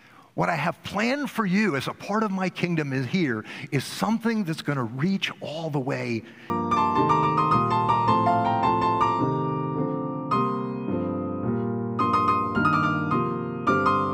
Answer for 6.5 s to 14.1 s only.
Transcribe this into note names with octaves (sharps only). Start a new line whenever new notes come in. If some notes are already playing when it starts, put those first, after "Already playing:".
Already playing: G2 F3 A#3 A#5 D6
D6
A5 C6
C3 D#3 A3 A5 C6
A#5 D6
A#5 D6
C6 D#6
A#2 G3 A#3 C6 D#6
A5 C6
A#5 D6
A2 F3 A3 C4 A5 C6
F5 A5
G5 A#5
A2 F3 A3 C4 A5 C6
A5 C6
A#5 D6
C3 D#3 A3
D3 F3 A3 C4
C3 G3 A#3 C6 D#6
G2 F3 A3 C4
A#2 G3 A#3
G2 F3 A#3 C6 D#6
C6 D#6
C6 D#6
G2 D#3 A#3 F6
D#6
D6 F6
D6 F6
C3 F3 A#3 C6 D#6
G2 D3 G3 C4 D6 F6
C6 D#6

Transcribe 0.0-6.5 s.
what I have planned for you as a part of my kingdom is here is something that's going to reach all the way